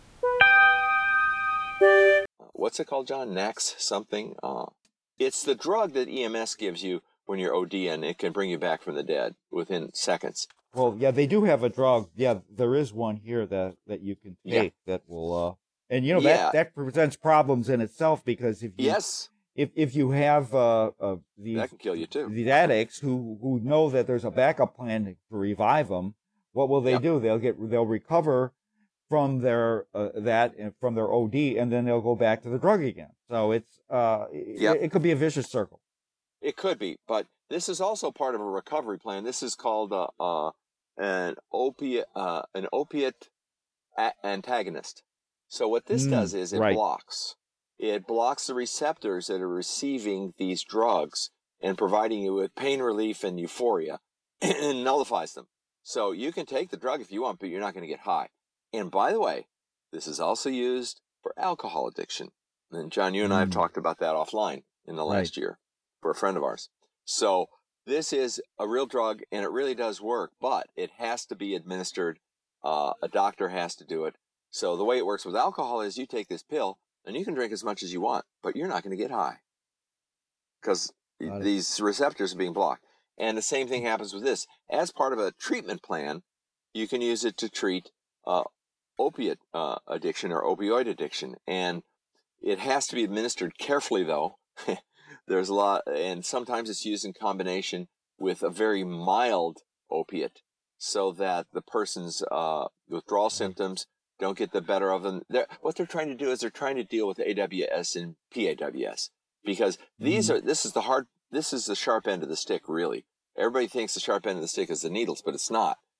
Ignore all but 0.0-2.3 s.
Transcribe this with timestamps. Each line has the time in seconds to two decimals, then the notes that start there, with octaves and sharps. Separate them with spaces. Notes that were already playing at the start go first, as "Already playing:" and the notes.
0.23 B4
0.41 G5 D#6
1.81 G4 D5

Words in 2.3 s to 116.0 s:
what's it called, John? Nax something. Uh, it's the drug that EMS gives you when you're OD, and It can bring you back from the dead within seconds. Well, yeah, they do have a drug. Yeah, there is one here that that you can Yeah. take that will, uh, and you know Yeah. that that presents problems in itself because if you Yes, if if you have uh, uh these that can kill you too. these addicts who who know that there's a backup plan to revive them, what will they do? They'll get they'll recover from their uh, that from their OD, and then they'll go back to the drug again. So it's uh it- it, could be a vicious circle. It could be, but this is also part of a recovery plan. This is called uh, uh, an opiate uh, an opiate a- antagonist. So what this Mm, does is it right. blocks. It blocks the receptors that are receiving these drugs and providing you with pain relief and euphoria and nullifies them. So you can take the drug if you want, but you're not going to get high. And by the way, this is also used for alcohol addiction. And John, you and I have Mm. talked about that offline in the Right. last year for a friend of ours. So this is a real drug and it really does work, but it has to be administered. Uh, a doctor has to do it. So the way it works with alcohol is you take this pill and you can drink as much as you want, but you're not going to get high because these receptors are being blocked. And the same thing happens with this. As part of a treatment plan, you can use it to treat uh, opiate uh, addiction or opioid addiction. And it has to be administered carefully, though. There's a lot, and sometimes it's used in combination with a very mild opiate so that the person's uh, withdrawal symptoms don't get the better of them. They're, what they're trying to do is they're trying to deal with AWS and PAWS because these Mhm. are this is the hard this is the sharp end of the stick really. Everybody thinks the sharp end of the stick is the needles, but it's not.